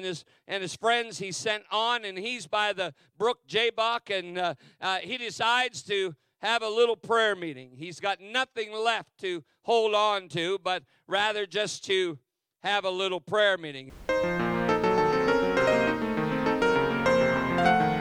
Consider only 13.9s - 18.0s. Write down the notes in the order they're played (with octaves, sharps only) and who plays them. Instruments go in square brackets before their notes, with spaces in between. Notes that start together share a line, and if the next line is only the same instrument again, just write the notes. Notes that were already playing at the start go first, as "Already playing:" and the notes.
[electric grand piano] D#4 C5
F3
A#2
A#3
D#4 A4
F#3 A4
D#3 A4
C4 A4
C#4 A#4
F#3
C3 C5
D#5
A#3
D#4
A3
D#3
C4
D#4 A4
F#3 A#4
C#3 A#4
A#3
F2 C5
C3
F2
F3
F5
A3 F#5
D#3